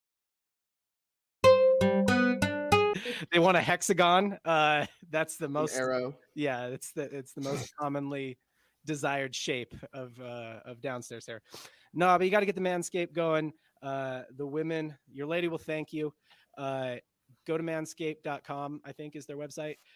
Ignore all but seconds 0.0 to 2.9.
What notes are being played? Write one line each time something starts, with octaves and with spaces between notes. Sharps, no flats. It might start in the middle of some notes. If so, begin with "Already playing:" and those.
C5
G3
B3
D4
G#4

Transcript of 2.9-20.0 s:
they want a hexagon. Uh, that's the most An arrow. Yeah, it's the it's the most commonly desired shape of uh, of downstairs hair. No, but you got to get the manscape going. Uh, the women, your lady will thank you. Uh, go to manscaped.com, I think is their website,